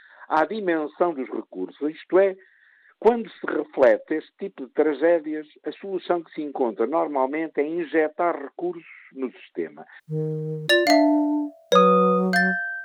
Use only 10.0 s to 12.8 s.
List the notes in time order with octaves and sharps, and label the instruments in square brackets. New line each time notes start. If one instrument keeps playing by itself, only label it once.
[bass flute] D#3
[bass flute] F4 [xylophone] D5 A6 F7
[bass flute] D4 [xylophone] E5 F5
[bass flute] F#3 [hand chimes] B4 D#6 [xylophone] C#5
[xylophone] F5 A6 [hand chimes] G6